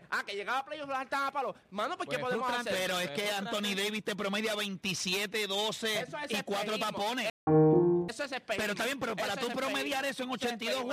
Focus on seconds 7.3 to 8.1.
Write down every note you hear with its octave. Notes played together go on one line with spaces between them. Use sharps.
D#3
F3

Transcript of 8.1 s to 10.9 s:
Eso es espejismo. pero está bien, pero para Eso tú es promediar eso en Eso es 82 espejismo.